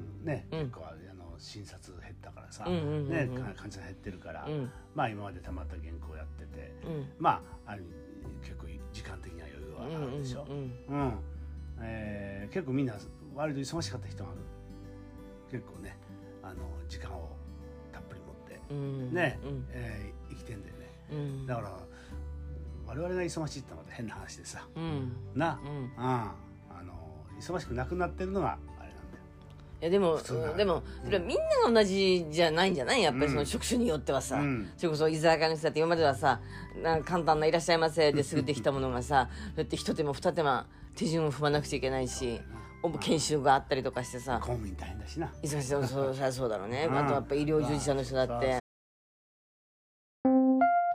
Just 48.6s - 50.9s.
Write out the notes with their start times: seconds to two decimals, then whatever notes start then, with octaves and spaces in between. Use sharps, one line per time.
50.25 C4
50.61 F5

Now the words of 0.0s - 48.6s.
ね、うん。結構あの診察減ったからさ、ねか患者さん減ってるから、うん。まあ今までたまった原稿やってて、うん。まあある結構時間的には余裕はあるでしょ。えー結構みんな割と忙しかった人が結構ねあの時間をたっぷり持ってうん。ね、うん。えー生きてんだよね。うん。だから我々が忙しいってのは変な話でさ。うん。な、うん。うん。あの忙しくなくなってるのが。いやでもでもそれはみんなが同じじゃないんじゃない？やっぱりその職種によってはさ、うん。それこそ居酒屋の人だって今まではさなんか簡単な「いらっしゃいませ」ですぐできたものがさだって一手間二手間手順を踏まなくちゃいけないしお研修があったりとかしてさ。公務員大変だしな。忙しそうそうそうだろうね、うん。あとやっぱ医療従事者の人だって。